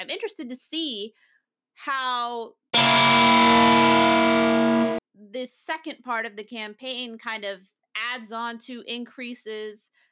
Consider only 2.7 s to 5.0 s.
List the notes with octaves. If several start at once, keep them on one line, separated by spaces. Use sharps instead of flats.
A#3 E4